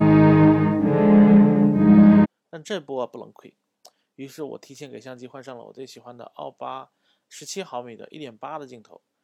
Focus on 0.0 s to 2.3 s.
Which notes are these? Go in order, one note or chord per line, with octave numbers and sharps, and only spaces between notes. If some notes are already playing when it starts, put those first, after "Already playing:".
Already playing: G#2 D#3 G#3 D#4
D3 F3 G#3
G2 F3 G#3 D#4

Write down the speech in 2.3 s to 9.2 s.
但这波不能亏，于是我提前给相机换上了我最喜欢的奥巴。十七毫米的一点八的镜头，